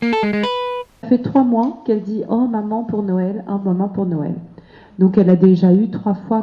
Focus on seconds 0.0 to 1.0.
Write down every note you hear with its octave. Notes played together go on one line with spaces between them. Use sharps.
A#3
A4
G#3
G#3
B4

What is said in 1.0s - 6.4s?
fait trois mois qu'elle dit Oh maman pour Noël, oh maman pour Noël. Donc elle a déjà eu trois fois,